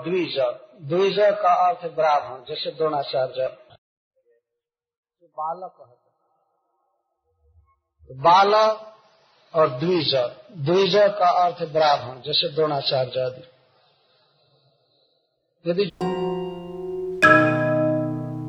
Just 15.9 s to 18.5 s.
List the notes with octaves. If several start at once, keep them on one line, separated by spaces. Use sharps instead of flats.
F3 F#4 A#5
B2 D#3 A3 D#4 D#5 E6 G#6 D#7